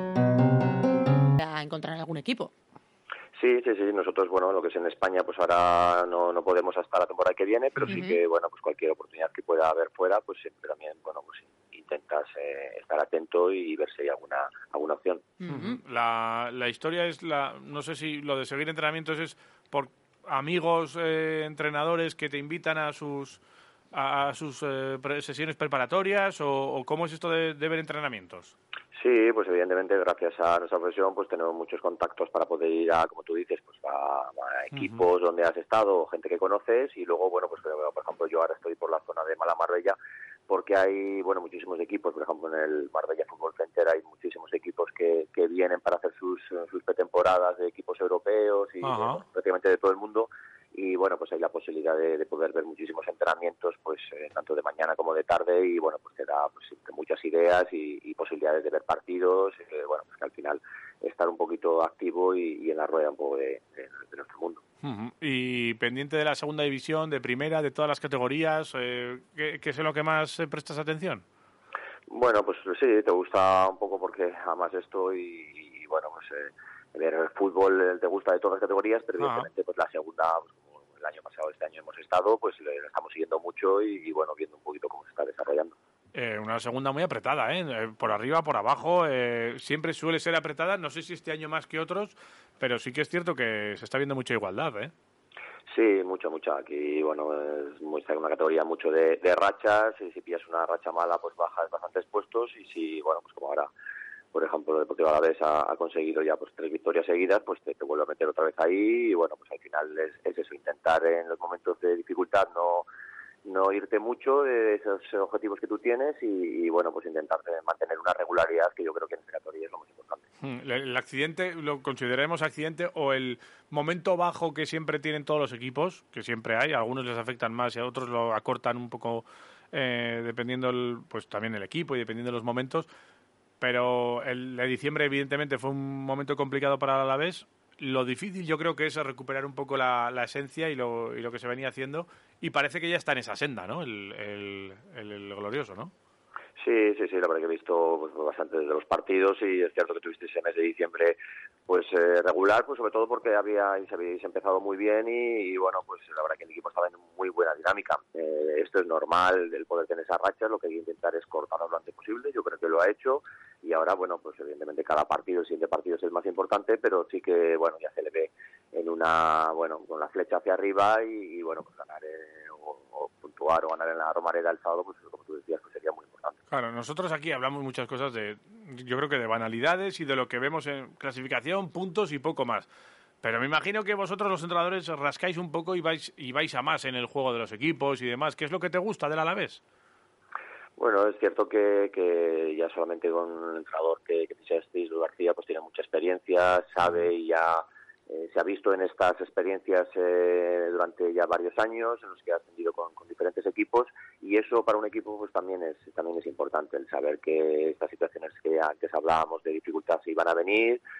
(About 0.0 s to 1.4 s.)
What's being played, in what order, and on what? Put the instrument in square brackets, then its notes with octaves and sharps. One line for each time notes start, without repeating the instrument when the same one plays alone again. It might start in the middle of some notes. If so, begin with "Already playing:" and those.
Already playing: [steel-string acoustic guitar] F#3
B2
C3
F#3
C4
C#3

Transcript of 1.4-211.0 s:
a encontrar algún equipo. Sí, sí, sí. Nosotros, bueno, lo que es en España, pues ahora no, no podemos hasta la temporada que viene, pero sí que, bueno, pues cualquier oportunidad que pueda haber fuera, pues siempre también, bueno, pues intentas eh, estar atento y ver si hay alguna, alguna opción. la, la historia es, la no sé si lo de seguir entrenamientos es por amigos, eh, entrenadores que te invitan a sus a sus eh, sesiones preparatorias o, cómo es esto de ver entrenamientos? Sí, pues evidentemente gracias a nuestra profesión pues tenemos muchos contactos para poder ir a, como tú dices, pues a, equipos donde has estado, gente que conoces y luego, bueno, pues por ejemplo yo ahora estoy por la zona de Mala Marbella porque hay, bueno, muchísimos equipos, por ejemplo en el Marbella Fútbol Center hay muchísimos equipos que, que vienen para hacer sus, sus pretemporadas de equipos europeos y prácticamente de todo el mundo y bueno pues hay la posibilidad de, poder ver muchísimos entrenamientos pues eh, tanto de mañana como de tarde y bueno pues te da pues, muchas ideas y, posibilidades de ver partidos eh, bueno pues que al final estar un poquito activo y, en la rueda un poco de, nuestro mundo. Y pendiente de la segunda división de primera de todas las categorías eh, ¿qué, es lo que más prestas atención bueno pues sí te gusta un poco porque amas esto y, bueno pues ver el fútbol te gusta de todas las categorías, pero evidentemente pues la segunda, pues, el año pasado, este año hemos estado, pues le, estamos siguiendo mucho y, bueno, viendo un poquito cómo se está desarrollando. Eh, una segunda muy apretada, ¿eh? ¿eh? Por arriba, por abajo, eh, siempre suele ser apretada, no sé si este año más que otros, pero sí que es cierto que se está viendo mucha igualdad, ¿eh? Sí, mucha, mucha. Aquí, bueno, es muy, una categoría mucho de, de rachas, y si pillas una racha mala, pues bajas bastantes puestos, y si, bueno, pues como ahora por ejemplo, el Deportivo Alavés ha, ha conseguido ya pues tres victorias seguidas, pues te, vuelve a meter otra vez ahí y bueno, pues al final es, eso, intentar en los momentos de dificultad no no irte mucho de esos objetivos que tú tienes y, bueno, pues intentar mantener una regularidad que yo creo que en categoría es lo más importante. Hmm, el, accidente, lo consideremos accidente o el momento bajo que siempre tienen todos los equipos, que siempre hay, a algunos les afectan más y a otros lo acortan un poco eh, dependiendo el, pues también el equipo y dependiendo de los momentos, pero el de diciembre evidentemente fue un momento complicado para la Alavés. Lo difícil yo creo que es recuperar un poco la, esencia y lo, y lo, que se venía haciendo y parece que ya está en esa senda, ¿no? El, el, glorioso, ¿no? Sí, sí, sí, la verdad que he visto pues, bastante de los partidos y es cierto que tuviste ese mes de diciembre pues eh, regular, pues sobre todo porque habíais, empezado muy bien y, bueno, pues la verdad que el equipo estaba en muy buena dinámica. Eh, esto es normal, el poder tener esa racha, lo que hay que intentar es cortarlo lo antes posible, yo creo que lo ha hecho y ahora, bueno, pues evidentemente cada partido, el siguiente partido es el más importante, pero sí que, bueno, ya se le ve en una, bueno, con la flecha hacia arriba y, bueno, pues ganar eh, o, puntuar o ganar en la Romareda el sábado, pues como tú decías, pues sería muy importante. Claro, nosotros aquí hablamos muchas cosas de, yo creo que de banalidades y de lo que vemos en clasificación, puntos y poco más. Pero me imagino que vosotros los entrenadores rascáis un poco y vais, y vais a más en el juego de los equipos y demás. ¿Qué es lo que te gusta del Alavés? Bueno, es cierto que, que ya solamente con un entrenador que, que Luis García, pues tiene mucha experiencia, sabe y ya eh, se ha visto en estas experiencias eh, durante ya varios años en los que ha ascendido con, diferentes equipos y eso para un equipo pues también es también es importante el saber que estas situaciones que antes hablábamos de dificultades iban a venir